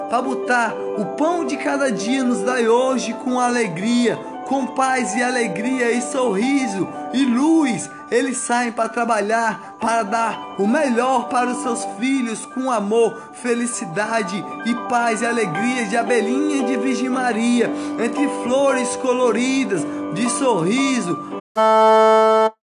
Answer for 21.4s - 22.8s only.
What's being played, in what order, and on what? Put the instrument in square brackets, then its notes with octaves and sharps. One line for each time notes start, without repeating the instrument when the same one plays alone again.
[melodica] A3 A4